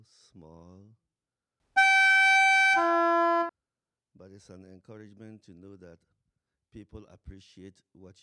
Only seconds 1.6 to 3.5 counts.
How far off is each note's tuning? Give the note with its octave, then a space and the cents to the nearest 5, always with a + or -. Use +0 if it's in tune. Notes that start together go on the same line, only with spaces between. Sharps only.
G5 -25
E4 +45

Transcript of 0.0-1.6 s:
small